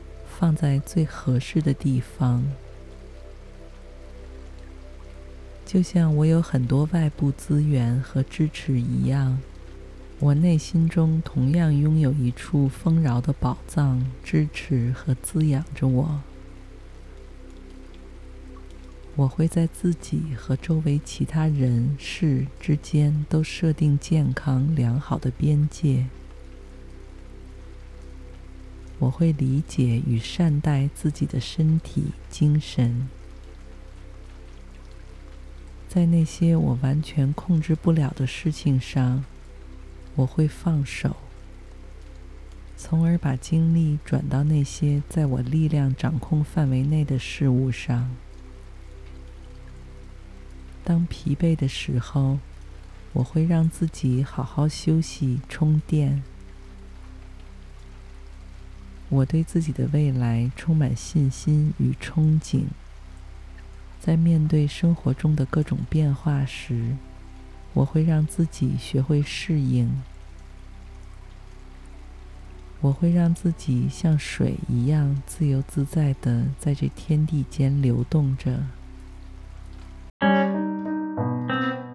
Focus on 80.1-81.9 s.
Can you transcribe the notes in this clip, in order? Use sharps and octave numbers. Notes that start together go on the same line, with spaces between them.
G3 C#4
D#4
D#4
B2
B3 C4